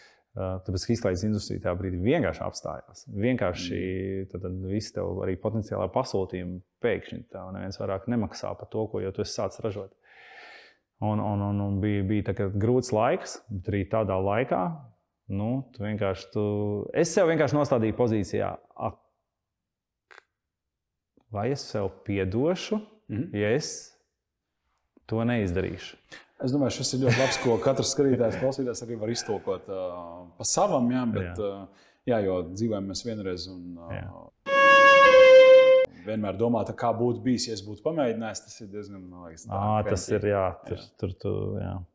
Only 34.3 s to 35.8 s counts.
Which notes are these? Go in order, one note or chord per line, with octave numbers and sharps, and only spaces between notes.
C#5
C5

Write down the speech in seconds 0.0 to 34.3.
Tāpēc, ka izlaides industrija tajā brīdī vienkārši apstājās. Vienkārši mm. tad, tad viss tev arī potenciālā pasūtījuma pēkšņi tā neviens vairāk nemaksā par to, ko jau tu esi sācis ražot. Un, un, un, un bija, bija grūts laiks, bet arī tādā laikā, nu, tu vienkārši, tu... es sev vienkārši nostādīju pozīcijā, ak, vai es sev piedošu, mm. ja es to neizdarīšu. Es domāju, šis ir ļoti labs, ko katrs skatītājs, klausītājs arī var iztolkot uh, pa savam. Jā, bet, jā. Uh, jā, jo dzīvojam mēs vienreiz un uh, jā.